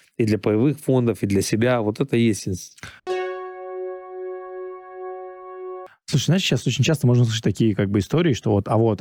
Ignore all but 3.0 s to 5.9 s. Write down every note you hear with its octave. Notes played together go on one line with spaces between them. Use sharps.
F#4 C#5